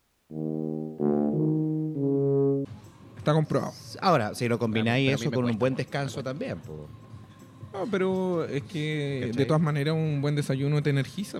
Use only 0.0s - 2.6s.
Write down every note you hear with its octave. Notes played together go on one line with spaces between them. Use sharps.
D#2
D2
D#3
C#3